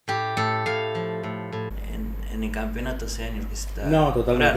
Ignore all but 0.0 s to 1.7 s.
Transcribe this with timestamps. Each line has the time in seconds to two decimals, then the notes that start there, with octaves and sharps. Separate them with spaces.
0.08 A2 G4
0.37 A2 A4
0.66 A2 F5
0.95 F3
1.23 A2
1.52 A2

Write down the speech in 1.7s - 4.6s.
en, en el campeonato senior que se está No, totalmente.